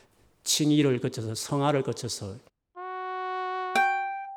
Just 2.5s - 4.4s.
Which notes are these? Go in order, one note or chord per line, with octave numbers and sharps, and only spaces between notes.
F#4
G5